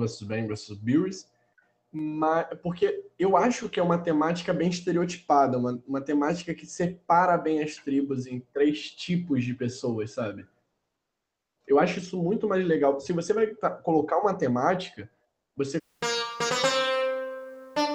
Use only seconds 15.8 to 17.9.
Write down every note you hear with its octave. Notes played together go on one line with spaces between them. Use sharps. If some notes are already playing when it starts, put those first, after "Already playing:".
A#3
A#3
B3
C4
D4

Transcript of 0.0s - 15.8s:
vs. Ben vs. Beers, mas, porque eu acho que é uma temática bem estereotipada, uma, uma temática que separa bem as tribos em três tipos de pessoas, sabe? Eu acho isso muito mais legal. Se você vai colocar uma temática, você